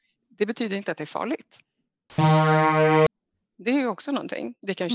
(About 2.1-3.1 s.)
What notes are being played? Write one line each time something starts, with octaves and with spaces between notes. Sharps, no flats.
D#3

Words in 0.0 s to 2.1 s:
det betyder inte att det är farligt.